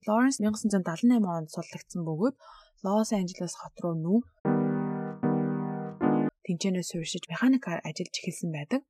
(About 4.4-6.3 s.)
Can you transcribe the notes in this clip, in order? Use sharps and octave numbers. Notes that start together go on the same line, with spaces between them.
D#3 G3 B3
D#3 G3 B3
D#3 G#3 B3 D4 F4